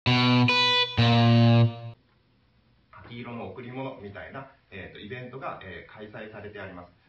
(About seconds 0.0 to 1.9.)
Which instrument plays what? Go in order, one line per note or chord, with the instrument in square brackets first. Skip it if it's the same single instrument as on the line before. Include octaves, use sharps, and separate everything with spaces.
[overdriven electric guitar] B2
B4
A#2